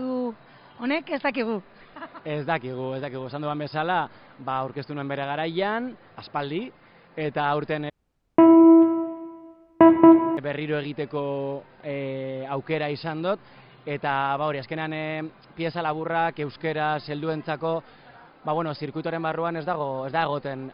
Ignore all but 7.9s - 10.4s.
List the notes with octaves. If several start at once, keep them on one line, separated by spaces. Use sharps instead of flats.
E4
E4
E4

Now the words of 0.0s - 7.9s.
du honek ez dakigu? ez dakigu, ez dakigu. Esan duan bezala, ba, aurkeztu nuen bere garaian, aspaldi, eta aurten